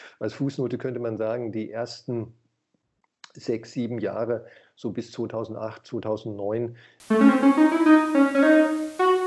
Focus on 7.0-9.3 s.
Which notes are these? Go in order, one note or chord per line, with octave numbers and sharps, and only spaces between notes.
A3
C#4
C4
C#4
D#4
E4
D#4
C#4
C#4
D#4
F#4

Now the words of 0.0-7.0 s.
Als Fußnote könnte man sagen, die ersten sechs, sieben Jahre, so bis 2008, 2009,